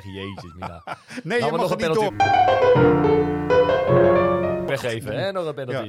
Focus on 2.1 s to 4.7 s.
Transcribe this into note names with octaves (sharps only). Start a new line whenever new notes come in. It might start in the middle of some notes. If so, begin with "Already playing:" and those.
Already playing: G#2
G5
F#5
C5
B4
F2 D3 F3 A#4
A4
B4
C5
F#2 C#3 F3 C#5
C5
C#5
D5
D#5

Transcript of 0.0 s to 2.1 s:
Jezus, Mina. Nee, Nou, je nog een penalty door.